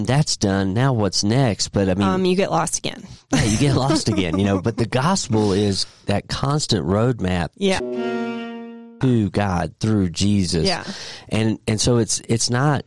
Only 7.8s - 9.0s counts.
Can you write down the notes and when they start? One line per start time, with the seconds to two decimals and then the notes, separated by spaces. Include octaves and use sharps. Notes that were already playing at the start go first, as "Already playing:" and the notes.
Already playing: B2
7.95 A#3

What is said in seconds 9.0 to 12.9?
to God through Jesus. Yeah. And, and so it's, it's not,